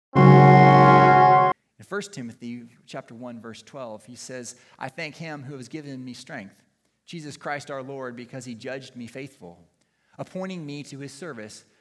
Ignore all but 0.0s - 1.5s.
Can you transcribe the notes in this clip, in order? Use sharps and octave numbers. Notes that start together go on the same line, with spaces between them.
G#1 C#3 F#3 C#4 F#4 C6